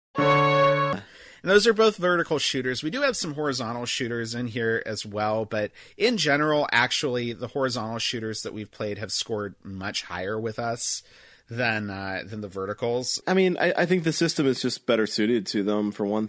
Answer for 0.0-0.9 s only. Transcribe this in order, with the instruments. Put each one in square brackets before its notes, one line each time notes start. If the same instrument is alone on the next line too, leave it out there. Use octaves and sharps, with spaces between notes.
[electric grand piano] D3 [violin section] C#5